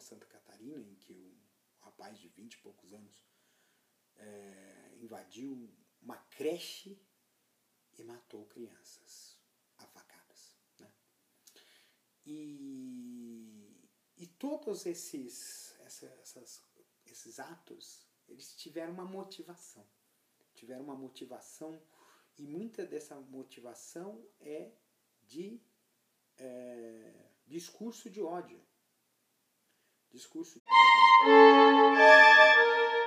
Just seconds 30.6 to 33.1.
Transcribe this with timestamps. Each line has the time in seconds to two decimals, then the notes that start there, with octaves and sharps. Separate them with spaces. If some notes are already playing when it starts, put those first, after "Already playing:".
30.71 A#5 C6
31.23 C#4 A4
31.96 D#5 A5 D6 G#6 A6
32.54 A#4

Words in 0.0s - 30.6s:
Santa Catarina, em que um rapaz de vinte e poucos anos uh, invadiu uma creche e matou crianças a facadas. Né? E, e todos esses, essas, esses atos, eles tiveram uma motivação. Tiveram uma motivação e muita dessa motivação é de é, discurso de ódio. Discurso